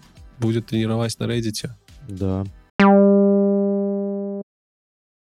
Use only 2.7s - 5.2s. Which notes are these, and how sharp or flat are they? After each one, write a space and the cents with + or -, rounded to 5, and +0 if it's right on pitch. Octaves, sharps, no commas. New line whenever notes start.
G3 +30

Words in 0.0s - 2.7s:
Будет тренировать на Reddit? Да.